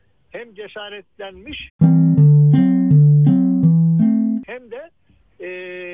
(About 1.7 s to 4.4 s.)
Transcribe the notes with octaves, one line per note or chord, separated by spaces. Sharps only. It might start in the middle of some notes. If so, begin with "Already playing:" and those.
E3 G3 C4
D3
F#3 C4
D3
F#3 C4
E3
A3 C4